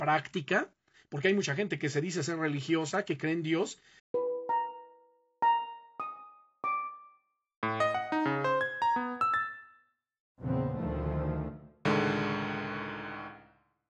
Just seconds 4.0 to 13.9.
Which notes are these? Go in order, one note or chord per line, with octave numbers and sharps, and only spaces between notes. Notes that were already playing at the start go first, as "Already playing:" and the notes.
B4
A#5
A#5
D#6
D6
A2
D#5
F#5
D#4
C#3
C5
G#6
A#5
B3
E6
A6
A#1 E2 C#3 B3 C4
D2 D#3 F3 A3
C#2 A2 D3 D#3 G#3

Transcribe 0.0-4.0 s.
práctica, porque hay mucha gente que se dice ser religiosa, que cree en Dios,